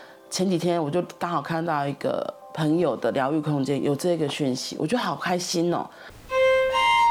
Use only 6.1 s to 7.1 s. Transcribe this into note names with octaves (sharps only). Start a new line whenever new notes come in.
C5
A#5 C6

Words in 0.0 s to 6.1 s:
前几天我就刚好看到一个朋友的疗愈空间有这个讯息，我觉得好开心哦。